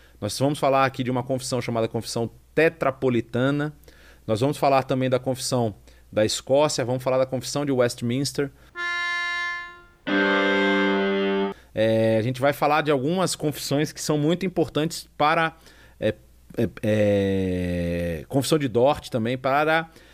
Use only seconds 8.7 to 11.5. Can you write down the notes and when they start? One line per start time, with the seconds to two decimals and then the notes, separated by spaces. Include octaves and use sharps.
8.77 F4
10.08 G3 D4 C5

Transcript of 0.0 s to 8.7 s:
nós vamos falar aqui de uma confissão chamada Confissão Tetrapolitana, nós vamos falar também da confissão da Escócia, vamos falar da confissão de Westminster.